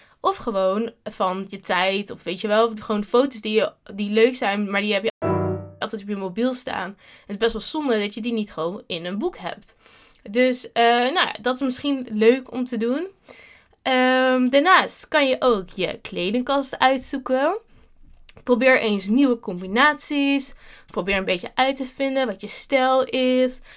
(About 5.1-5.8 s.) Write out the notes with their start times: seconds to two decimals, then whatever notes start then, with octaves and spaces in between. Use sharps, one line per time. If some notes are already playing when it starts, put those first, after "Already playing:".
5.22 G2 D#3 F#3 E4 E5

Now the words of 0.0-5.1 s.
Of gewoon van je tijd. Of weet je wel, gewoon foto's die, je, die leuk zijn, maar die heb je